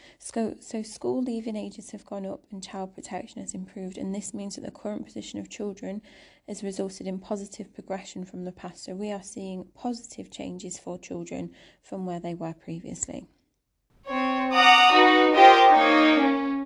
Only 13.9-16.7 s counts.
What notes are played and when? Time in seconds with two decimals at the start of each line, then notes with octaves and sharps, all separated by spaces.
14.07 C4 C#5
14.54 F#5 A#5 D6 D#6
14.93 D#4 F#4 B4
15.34 F4 G4 A#4 C5 D#5
15.71 A#3 D#4 C#5
16.20 C#4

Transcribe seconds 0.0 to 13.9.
So, so, school leaving ages have gone up and child protection has improved, and this means that the current position of children has resulted in positive progression from the past. So, we are seeing positive changes for children from where they were previously.